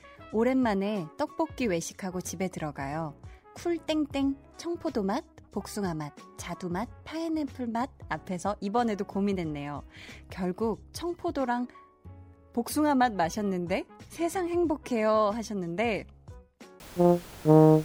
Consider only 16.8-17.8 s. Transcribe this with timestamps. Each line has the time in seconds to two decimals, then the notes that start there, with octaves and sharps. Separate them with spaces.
16.98 F3
17.46 D#3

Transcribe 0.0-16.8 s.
오랜만에 떡볶이 외식하고 집에 들어가요. 쿨땡땡 청포도 맛, 복숭아 맛, 자두 맛, 파인애플 맛 앞에서 이번에도 고민했네요. 결국 청포도랑 복숭아 맛 마셨는데 세상 행복해요 하셨는데